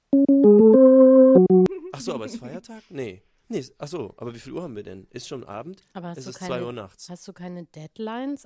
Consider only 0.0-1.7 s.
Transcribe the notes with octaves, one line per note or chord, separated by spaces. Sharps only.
C#4
C#4
G#3 G#4
A3 A4
C4 C5
F#3 F#4
F#3 F#4